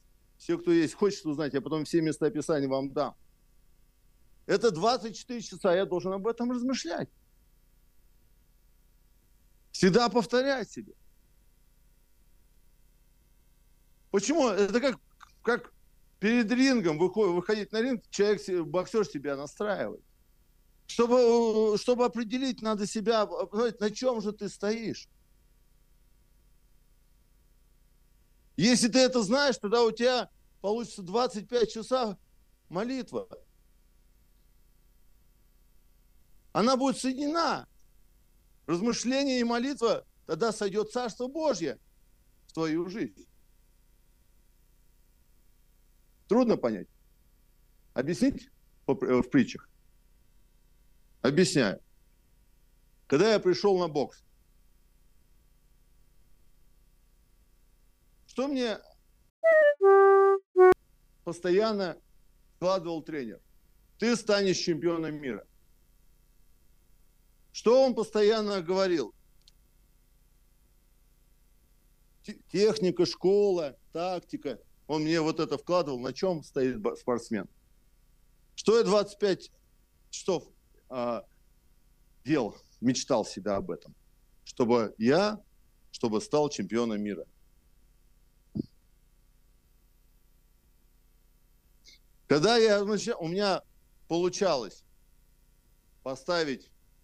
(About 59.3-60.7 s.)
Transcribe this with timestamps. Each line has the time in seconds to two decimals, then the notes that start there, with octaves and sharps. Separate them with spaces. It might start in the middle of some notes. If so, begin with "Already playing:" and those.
59.44 E5
59.53 D#5
59.62 D5
59.81 G4
60.56 F#4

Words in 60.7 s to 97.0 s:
постоянно вкладывал тренер? Ты станешь чемпионом мира. Что он постоянно говорил? Техника, школа, тактика. Он мне вот это вкладывал, на чем стоит спортсмен. Что я 25 часов а, делал, мечтал себя об этом. Чтобы я, чтобы стал чемпионом мира. Когда я, у меня получалось поставить